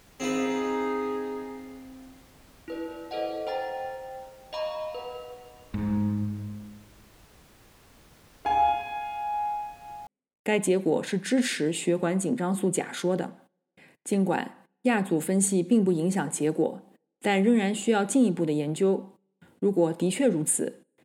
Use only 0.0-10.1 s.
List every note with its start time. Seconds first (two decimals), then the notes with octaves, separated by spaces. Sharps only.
0.20 C4 D#4 F4 G#4 B4
2.68 E4 B4 D5
3.11 A4 C5 D#5 F#5
3.47 C5 G5 A#5 A6
4.53 D#5 F5 A#5 B5 C#6
4.95 B4 F#5
5.74 G#2
8.45 F5 G#5